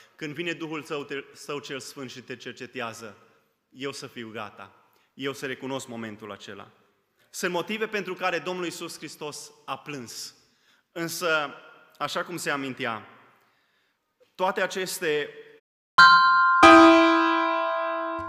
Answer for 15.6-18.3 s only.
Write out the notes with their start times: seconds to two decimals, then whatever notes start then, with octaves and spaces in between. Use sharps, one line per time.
15.98 C6 F6 G6
16.63 E4 G5 D#6